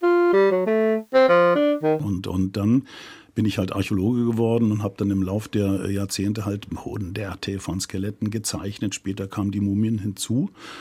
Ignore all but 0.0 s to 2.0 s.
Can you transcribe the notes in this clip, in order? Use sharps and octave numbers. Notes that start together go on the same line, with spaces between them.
F4
G3
F#3
A3
C4
F3
D4
D#3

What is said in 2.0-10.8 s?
Und, und dann bin ich halt Archäologe geworden und habe dann im Lauf der Jahrzehnte halt hunderte von Skeletten gezeichnet. Später kamen die Mumien hinzu.